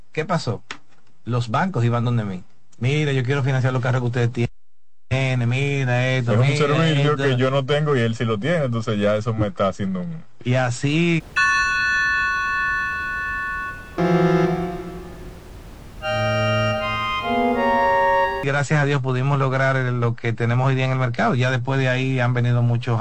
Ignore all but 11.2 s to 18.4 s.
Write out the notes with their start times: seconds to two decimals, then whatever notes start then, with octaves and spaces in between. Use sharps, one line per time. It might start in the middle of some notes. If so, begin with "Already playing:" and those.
11.36 C#6 F#6 A6 E7
13.98 E3 F3 F#4
16.02 A2 D#5 G5 F6
16.81 C6 D#6
17.22 A#3 B3 G#4 F5
17.55 G4 C#5 A#5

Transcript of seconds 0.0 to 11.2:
¿qué pasó? Los bancos iban donde mí. Mira, yo quiero financiar los carros que ustedes tienen. Mira esto. Es un servicio esto. que yo no tengo y él sí lo tiene, entonces ya eso me está haciendo un... Y así,